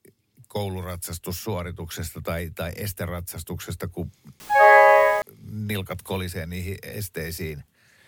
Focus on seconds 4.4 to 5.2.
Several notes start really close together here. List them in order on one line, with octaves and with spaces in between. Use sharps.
G#5 C#5 D#5 G#4 B5